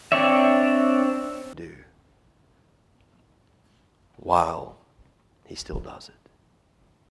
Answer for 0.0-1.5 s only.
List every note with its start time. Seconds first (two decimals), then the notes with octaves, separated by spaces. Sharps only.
0.12 C4 D4 C#5 D5 E5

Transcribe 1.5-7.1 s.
do while He still does it.